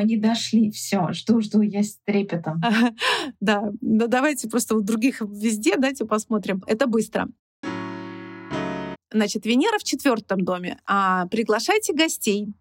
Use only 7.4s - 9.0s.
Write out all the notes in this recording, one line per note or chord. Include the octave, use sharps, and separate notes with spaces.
A2 F#3 C#4
C#2 C#3 F#3 A3 D#4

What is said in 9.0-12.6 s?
Значит, Венера в четвертом доме. А, приглашайте гостей.